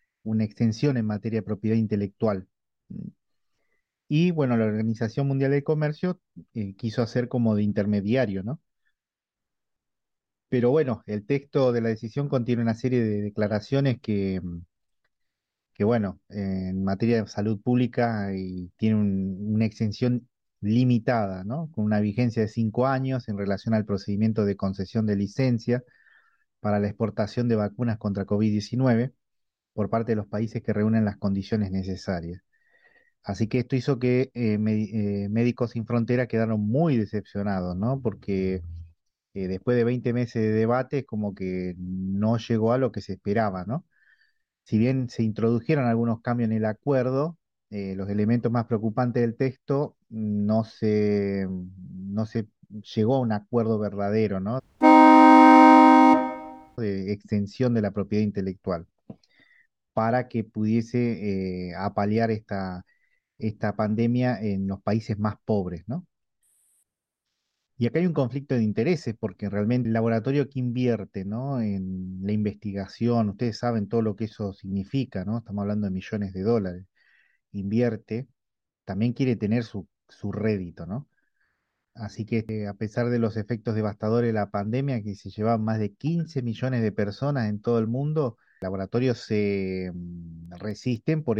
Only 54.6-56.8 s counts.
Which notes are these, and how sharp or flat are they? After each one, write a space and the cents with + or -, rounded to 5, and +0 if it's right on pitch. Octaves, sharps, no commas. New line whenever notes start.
C4 -15 D#4 +5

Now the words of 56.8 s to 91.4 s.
De extensión de la propiedad intelectual para que pudiese apalear esta esta pandemia en los países más pobres, ¿no? Y acá hay un conflicto de intereses porque realmente el laboratorio que invierte, ¿no? En la investigación, ustedes saben todo lo que eso significa, ¿no? Estamos hablando de millones de dólares. Invierte, también quiere tener su, su rédito, ¿no? Así que eh, a pesar de los efectos devastadores de la pandemia, que se llevaban más de 15 millones de personas en todo el mundo, laboratorios se mm, resisten por